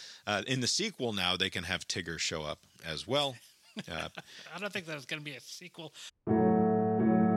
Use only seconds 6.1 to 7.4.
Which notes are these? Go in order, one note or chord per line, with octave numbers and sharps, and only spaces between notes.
A2 F#3 A3
A2 F#3 A3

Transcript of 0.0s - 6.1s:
Uh, in the sequel now, they can have Tigger show up as well. Uh, I don't think that there's going to be a sequel.